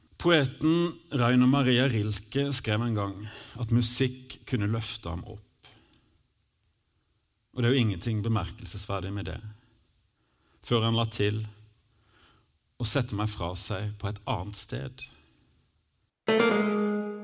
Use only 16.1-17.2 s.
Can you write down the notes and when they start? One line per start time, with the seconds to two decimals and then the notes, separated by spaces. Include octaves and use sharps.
16.28 A3
16.40 A#3
16.51 G#3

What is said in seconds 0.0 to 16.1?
Poeten Rainer Maria Rilke skrev en gang at musikk kunne løfte ham opp. Og det er jo ingenting bemerkelsesverdig med det, før han la til å sette meg fra seg på et annet sted.